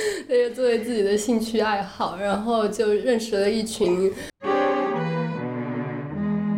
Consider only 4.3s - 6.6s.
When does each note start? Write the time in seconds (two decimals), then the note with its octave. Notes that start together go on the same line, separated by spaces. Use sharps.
4.44 C4 D4 G4 G#4 C#5
4.91 E3 A#3 B4
5.36 B2 D3
6.12 E2 G#3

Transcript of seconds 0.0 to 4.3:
那个作为自己的兴趣爱好，然后就认识了一群，